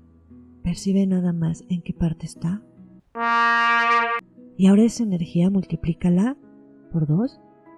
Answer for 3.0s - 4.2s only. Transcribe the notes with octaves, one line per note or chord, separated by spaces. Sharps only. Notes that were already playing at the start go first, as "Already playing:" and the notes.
A#3